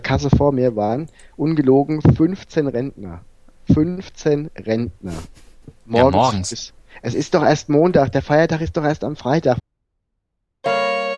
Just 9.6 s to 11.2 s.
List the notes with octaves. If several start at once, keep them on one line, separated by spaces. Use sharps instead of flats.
G3 A#3 C#5 F5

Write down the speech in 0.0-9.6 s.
Kasse vor mir waren ungelogen 15 Rentner. 15 Rentner. Morgens. morgens. Ist, es ist doch erst Montag, der Feiertag ist doch erst am Freitag.